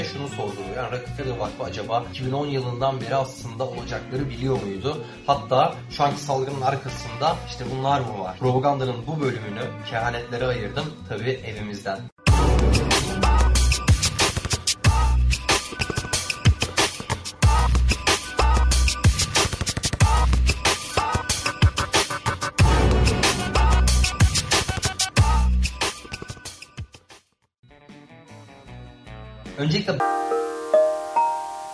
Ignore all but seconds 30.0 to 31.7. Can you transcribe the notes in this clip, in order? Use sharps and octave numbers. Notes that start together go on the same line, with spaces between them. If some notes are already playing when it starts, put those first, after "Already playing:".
Already playing: D#4 F4 G4 A#4
A#4
D#5
A#5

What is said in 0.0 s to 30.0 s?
şunu sorduruyor. Yani Rockefeller Vakfı acaba 2010 yılından beri aslında olacakları biliyor muydu? Hatta şu anki salgının arkasında işte bunlar mı var? Propagandanın bu bölümünü kehanetlere ayırdım tabii evimizden. Öncelikle